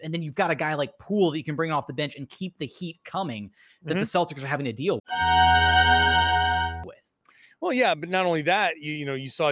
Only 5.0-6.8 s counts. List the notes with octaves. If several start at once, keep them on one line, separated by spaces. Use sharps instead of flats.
E2 F#5 A#5 F#6 G6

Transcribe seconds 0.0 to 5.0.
And then you've got a guy like Poole that you can bring off the bench and keep the heat coming that mm-hmm. the Celtics are having to deal